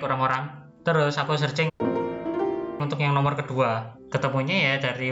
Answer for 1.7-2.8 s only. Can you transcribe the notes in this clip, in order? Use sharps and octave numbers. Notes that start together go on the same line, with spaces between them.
A1 A2 F3 C4 A#4
A#4
E4
F4
G4